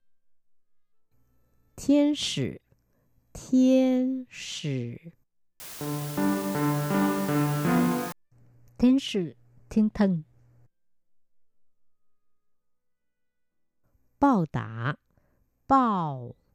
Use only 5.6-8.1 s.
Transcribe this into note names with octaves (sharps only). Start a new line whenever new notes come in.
D3
G3 D4
D3
G3 D4
D3
F3 B3 F4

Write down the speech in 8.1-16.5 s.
Thiên sử Thiên thần. Bao tả Bao